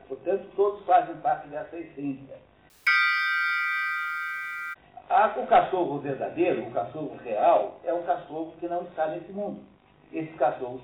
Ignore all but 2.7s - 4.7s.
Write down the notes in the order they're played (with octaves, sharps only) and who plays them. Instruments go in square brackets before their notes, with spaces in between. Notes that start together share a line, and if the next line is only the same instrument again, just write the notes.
[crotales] D#6 F6 G6 B6 C#7 D7